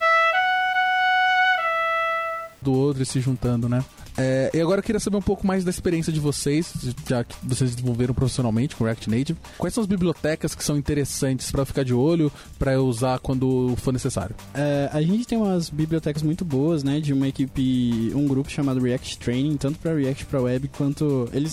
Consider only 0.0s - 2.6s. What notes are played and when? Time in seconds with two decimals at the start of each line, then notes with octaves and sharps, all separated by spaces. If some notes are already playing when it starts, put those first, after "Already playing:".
Already playing: E5
0.33 F#5
0.75 F#5
1.58 E5